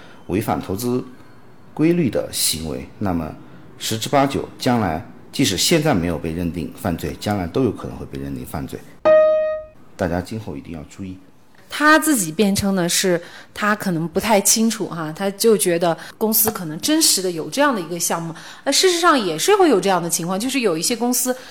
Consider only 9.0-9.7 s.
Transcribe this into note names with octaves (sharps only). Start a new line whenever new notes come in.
D#5